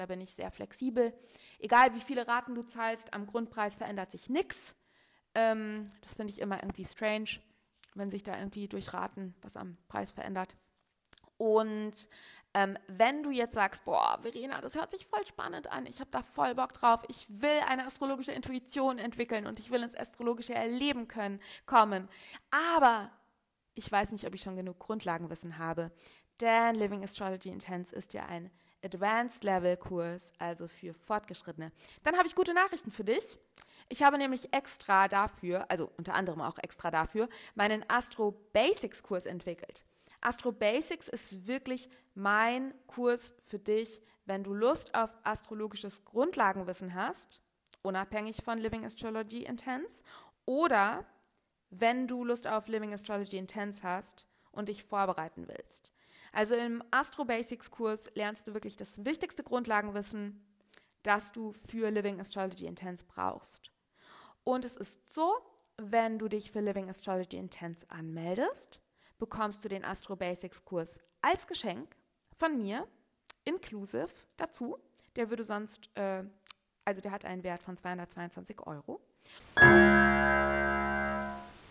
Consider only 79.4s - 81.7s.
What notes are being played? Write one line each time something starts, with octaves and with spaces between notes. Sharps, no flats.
C#2 G#6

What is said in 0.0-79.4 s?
Da bin ich sehr flexibel. Egal wie viele Raten du zahlst, am Grundpreis verändert sich nichts. Ähm, das finde ich immer irgendwie strange, wenn sich da irgendwie durch Raten was am Preis verändert. Und ähm, wenn du jetzt sagst, boah, Verena, das hört sich voll spannend an, ich habe da voll Bock drauf, ich will eine astrologische Intuition entwickeln und ich will ins astrologische Erleben können, kommen, aber ich weiß nicht, ob ich schon genug Grundlagenwissen habe, denn Living Astrology Intense ist ja ein Advanced Level Kurs, also für Fortgeschrittene. Dann habe ich gute Nachrichten für dich. Ich habe nämlich extra dafür, also unter anderem auch extra dafür, meinen Astro Basics Kurs entwickelt. Astro Basics ist wirklich mein Kurs für dich, wenn du Lust auf astrologisches Grundlagenwissen hast, unabhängig von Living Astrology Intense, oder wenn du Lust auf Living Astrology Intense hast und dich vorbereiten willst. Also im Astro Basics Kurs lernst du wirklich das wichtigste Grundlagenwissen, das du für Living Astrology Intense brauchst. Und es ist so, wenn du dich für Living Astrology Intense anmeldest, bekommst du den Astro Basics Kurs als Geschenk von mir, inclusive dazu. Der würde sonst, äh, also der hat einen Wert von 222 Euro.